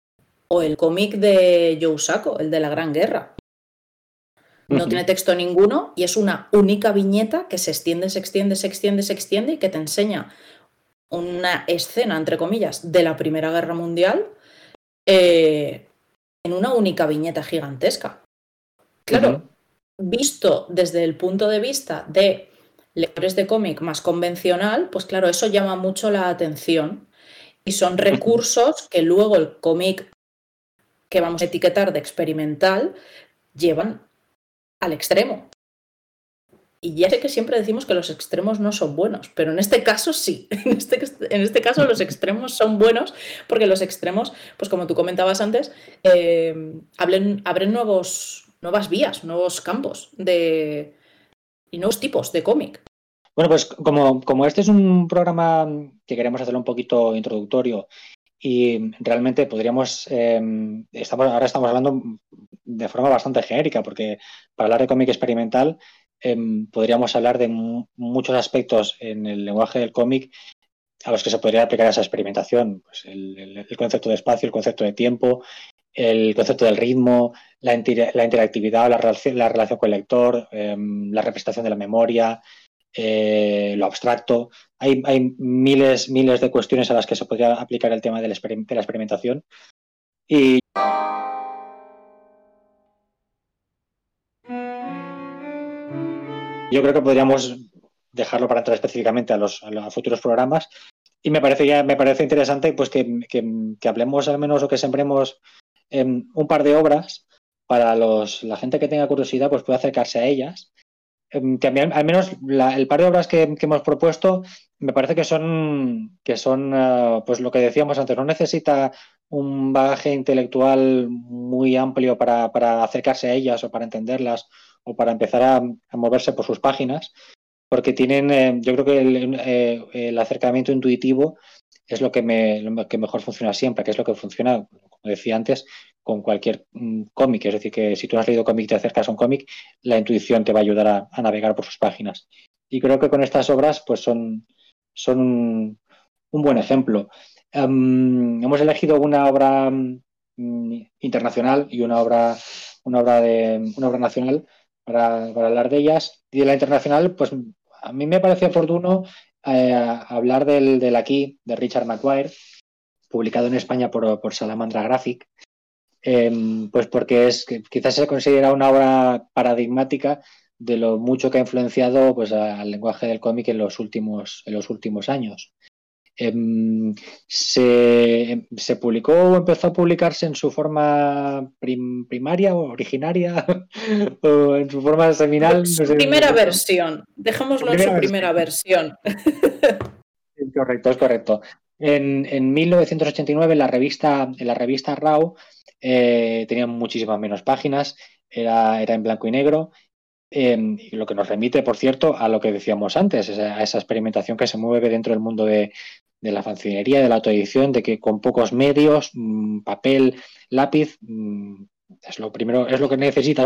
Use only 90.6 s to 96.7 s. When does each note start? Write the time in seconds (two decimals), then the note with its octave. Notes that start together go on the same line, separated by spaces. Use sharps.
90.76 G#3 A3 C4 D#4 G4
94.46 B3
94.84 F3 C#4
95.39 D4
95.89 C#3 E4
96.26 A4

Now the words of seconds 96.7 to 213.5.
yo creo que podríamos dejarlo para entrar específicamente a los, futuros programas. Y me parece, me parece interesante pues, que, hablemos al menos o que sembremos un par de obras para los, la gente que tenga curiosidad pues pueda acercarse a ellas. Em, que al menos el par de obras que, hemos propuesto me parece que son, que son eh, pues lo que decíamos antes, no necesita un bagaje intelectual muy amplio para, acercarse a ellas o para entenderlas o para empezar a, moverse por sus páginas, porque tienen, eh, yo creo que eh, el, acercamiento intuitivo es lo que, me, lo que mejor funciona siempre, que es lo que funciona, como decía antes, con cualquier mm, cómic. Es decir, que si tú has leído cómic y te acercas a un cómic, la intuición te va a ayudar a, navegar por sus páginas. Y creo que con estas obras, pues son, son un, buen ejemplo. Em, hemos elegido una obra mm, internacional y una obra, una obra de una obra nacional para, hablar de ellas. Y de la internacional, pues a mí me parece oportuno eh, hablar del, aquí, de Richard McGuire, publicado en España por, por Salamandra Graphic, em, pues porque es quizás se considera una obra paradigmática de lo mucho que ha influenciado pues, al lenguaje del cómic en los últimos, en los últimos años. Em, se, publicó o empezó a publicarse en su forma primaria o originaria o en su forma seminal. Su primera versión, dejémoslo en su primera versión. correcto, es correcto. En, 1989 en la revista, en la revista RAW eh, tenía muchísimas menos páginas, era, era en blanco y negro Em, lo que nos remite, por cierto, a lo que decíamos antes, a esa experimentación que se mueve dentro del mundo de, la fancinería, de la autoedición, de que con pocos medios, mm, papel, lápiz, mm, es lo primero, es lo que necesitas